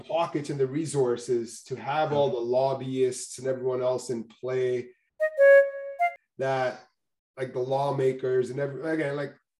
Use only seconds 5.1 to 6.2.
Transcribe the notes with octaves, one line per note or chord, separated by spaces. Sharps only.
D#5
C#5
F5